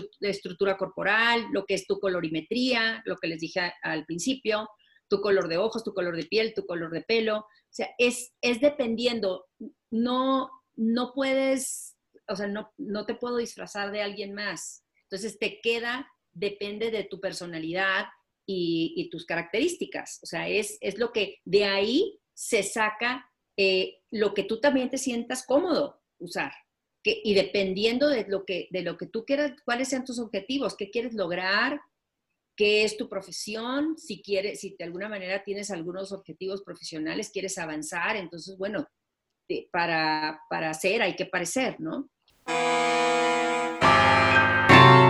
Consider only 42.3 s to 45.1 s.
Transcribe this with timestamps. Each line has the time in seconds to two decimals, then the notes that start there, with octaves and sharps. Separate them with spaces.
42.49 E3 A#3 B3
43.82 G#1 F2 G4 E5 G#5 D6
44.31 G6 D#7
44.69 C3 F#3 D4 F4 A4 A5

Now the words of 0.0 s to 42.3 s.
estructura corporal, lo que es tu colorimetría, lo que les dije al principio, tu color de ojos, tu color de piel, tu color de pelo. O sea, es, es dependiendo. No, no puedes, o sea, no, no te puedo disfrazar de alguien más. Entonces te queda depende de tu personalidad y, tus características. O sea, es, es, lo que de ahí se saca eh, lo que tú también te sientas cómodo usar. Y dependiendo de lo, que, de lo que tú quieras, cuáles sean tus objetivos, qué quieres lograr, qué es tu profesión, si quieres, si de alguna manera tienes algunos objetivos profesionales, quieres avanzar, entonces, bueno, para, para hacer hay que parecer, ¿no?